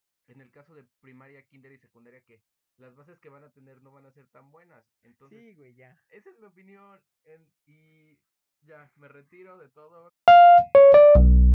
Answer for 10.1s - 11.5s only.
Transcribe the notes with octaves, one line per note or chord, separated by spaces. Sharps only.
F5
C#5
D5
B1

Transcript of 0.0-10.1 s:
En el caso de primaria, kinder y secundaria que las bases que van a tener no van a ser tan buenas. Entonces, Sí, güey, ya. esa es mi opinión. en- y ya, me retiro de todo.